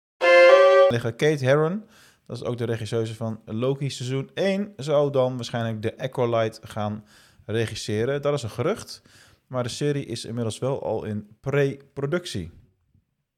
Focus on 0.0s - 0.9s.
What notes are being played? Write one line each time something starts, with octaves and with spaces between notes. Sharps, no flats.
F4 C5
G4 C#5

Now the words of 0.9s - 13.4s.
liggen, Kate Herron, dat is ook de regisseuse van Loki seizoen 1, zou dan waarschijnlijk de Acolyte gaan regisseren. Dat is een gerucht, maar de serie is inmiddels wel al in pre-productie.